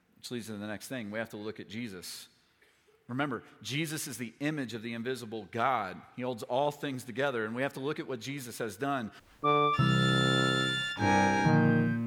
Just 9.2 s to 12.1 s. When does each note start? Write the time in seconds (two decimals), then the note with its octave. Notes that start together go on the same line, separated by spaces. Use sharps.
9.44 D3 D6
9.79 C2 C3 E3 G3 E6 F6 A6
10.99 C2 G2 A#4 G#5 G6
11.45 A#2 D3 D#3 F3